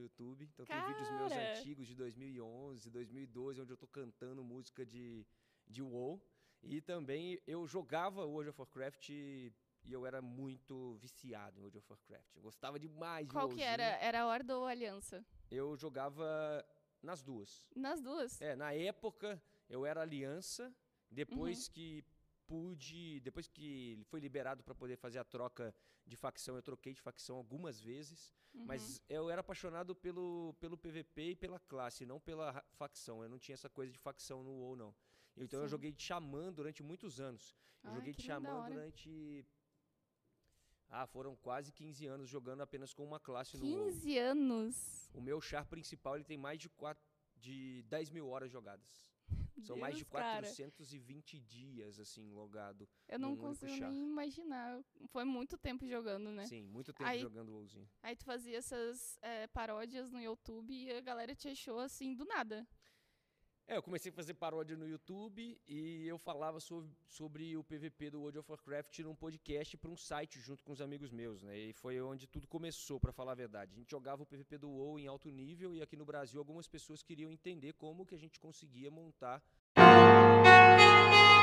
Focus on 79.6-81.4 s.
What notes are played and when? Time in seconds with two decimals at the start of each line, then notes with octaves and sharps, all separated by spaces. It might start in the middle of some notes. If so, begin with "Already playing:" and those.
79.77 G#2 F3 A#3 F4 F#4
80.44 F#4
80.78 G#4
81.12 G#4